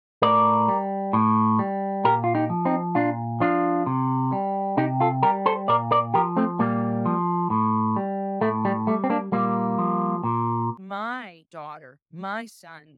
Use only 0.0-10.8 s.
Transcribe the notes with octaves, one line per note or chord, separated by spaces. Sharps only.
A2 A#4 D5
G3
A2
G3
A#2 G4 A#4
F4
D#4 G4
F3
C4 D#4
A#2 D4 F4
F3 D4 F4
C3
G3
C3 D#4 G4
F4 A4
G3 G4 A#4
A4 C5
A#2 A#4 D5
A#4 D5
F3 G4 A#4
A3 C4
A#2 G3 A#3
F3
A2
G3
A2 A3
G3
G3 A3
C4
A#3 D4
A#2 G3 A#3
F3
A#2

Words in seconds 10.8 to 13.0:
my daughter, my son,